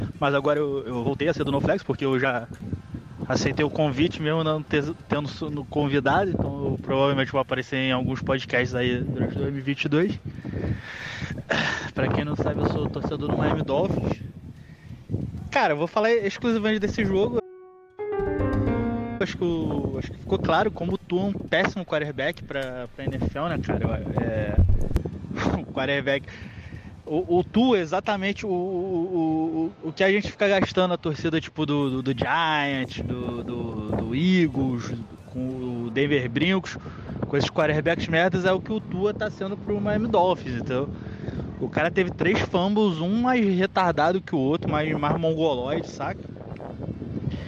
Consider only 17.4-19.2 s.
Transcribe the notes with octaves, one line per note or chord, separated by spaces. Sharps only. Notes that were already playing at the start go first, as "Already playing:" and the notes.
Already playing: F#4
G#4
G4
E2
F2 D4
G2 C4
G#2
A2 A#3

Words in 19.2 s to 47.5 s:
Acho que, o- acho que ficou claro como tu é um péssimo quarterback pra, pra NFL, né, cara? É, o quarterback. O, o Tu é exatamente o, o, o, o que a gente fica gastando a torcida tipo do, do, do Giants, do, do, do Eagles, com o Denver Brincos, com esses quarterbacks merdas, é o que o Tua tá sendo pro Miami Dolphins, então. O cara teve três fumbles, um mais retardado que o outro, mais, mais mongoloide, saca?